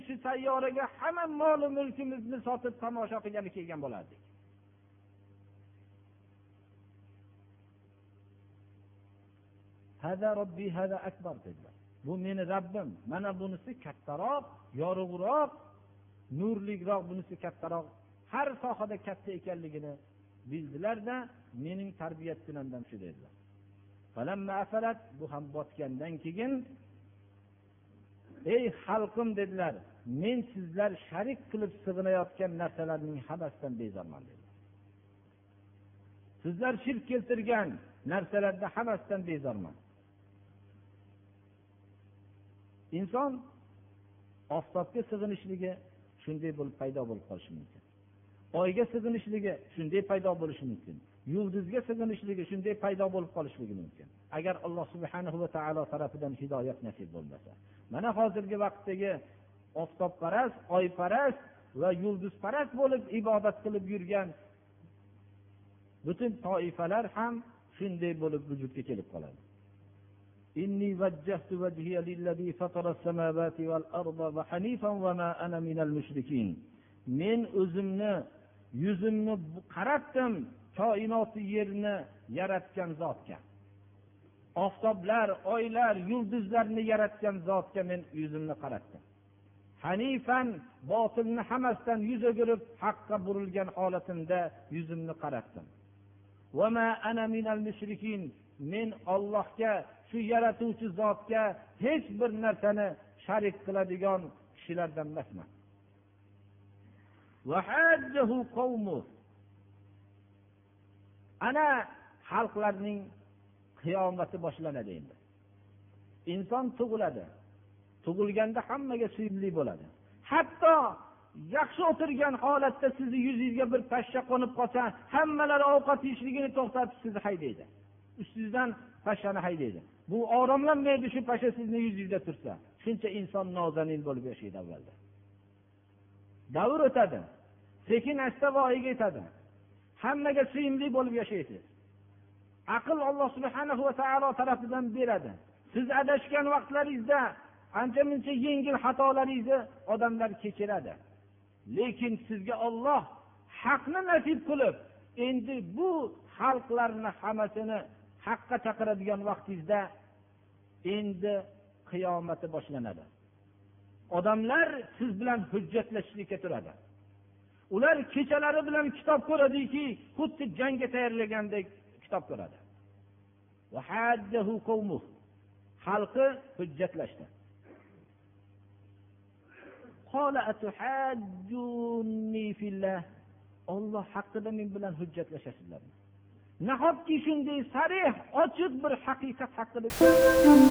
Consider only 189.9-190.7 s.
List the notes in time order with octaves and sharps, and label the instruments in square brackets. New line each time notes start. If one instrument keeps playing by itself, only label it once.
[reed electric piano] E4 [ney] C5
[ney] C5
D4
[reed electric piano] C4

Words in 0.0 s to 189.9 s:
shu sayyoraga hamma mol mulkimizni sotib tomosha qilgani kelgan bo'lardik. Dedilar. Bu meni rabbim. Mana bunisi kattaroq yorug'roq nurliroq bunisi kattaroq har sohada katta ekanligini bildilarda mening tarbiya kunandam shu dedilar. Bu ham botgandan keyin ey xalqim dedilar men sizlar sharik qilib sig'inayotgan narsalarning hammasidan bezorman dedilar. Sizlar shirk keltirgan narsalarni hammasidan bezorman. Inson oftobga sig'inishligi shunday bo'lib paydo bo'lib qolishi mumkin. Oyga sig'inishligi shunday paydo bo'lishi mumkin. Yulduzga sig'inishligi shunday paydo bo'lib qolishligi mumkin. Agar alloh subhana va taolo tarafidan hidoyat nasib bo'lmasa. Mana hozirgi vaqtdagi oftobparast oyparast va yulduzparast bo'lib ibodat qilib yurgan butun toifalar ham shunday bo'lib vujudga kelib qoladi. إني وجهت وجهي للذي فطر السماوات والأرض وحنيفا وما أنا من المشركين men o'zimni yuzimni qaratdim koinoti yerni yaratgan zotga oftoblar oylar yulduzlarni yaratgan zotga men yuzimni qaratdim hanifan botilni hammasidan yuz o'girib haqqa burilgan holatimda yuzimni qaratdim men ollohga shu yaratuvchi zotga hech bir narsani sharik qiladigan kishilardan emasman. Ana xalqlarning qiyomati boshlanadi endi. Inson tug'iladi. Tug'ilganda hammaga suyimli bo'ladi. Hatto yaxshi o'tirgan holatda sizni yuzingizga bir pashsha qo'nib qolsa hammalari ovqat yeyishligini to'xtatib sizni haydaydi ustingizdan pashshani haydaydi. Bu oromlanmaydi shu pashsha sizni yuzingizda tursa? Shuncha inson nozanin bo'lib yashaydi avvalda. Davr o'tadi. Sekin asta voyaga yetadi. Hammaga suyimli bo'lib yashaysiz. Aql alloh subhana va taolo tarafidan beradi. Siz adashgan vaqtlaringizda ancha muncha yengil xatolaringizni odamlar kechiradi. Lekin sizga olloh haqni nasib qilib endi bu xalqlarni hammasini haqqa chaqiradigan vaqtingizda endi qiyomati boshlanadi. Odamlar siz bilan hujjatlashishlikka turadi. Ular kechalari bilan kitob ko'radiki xuddi jangga tayyorlagandek kitob ko'radi. Xalqi hujjatlashdi. Olloh haqida men bilan hujjatlashasizlarmi nahotki shunday sarih ochiq bir haqiqat haqida